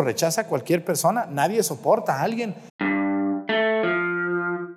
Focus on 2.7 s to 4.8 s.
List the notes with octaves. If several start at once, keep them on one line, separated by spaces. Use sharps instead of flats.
G2
A3
F3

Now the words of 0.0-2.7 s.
rechaza cualquier persona. Nadie soporta a alguien